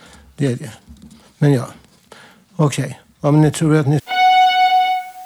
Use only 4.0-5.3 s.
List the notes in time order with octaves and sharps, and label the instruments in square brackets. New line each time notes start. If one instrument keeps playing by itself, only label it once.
[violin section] F#5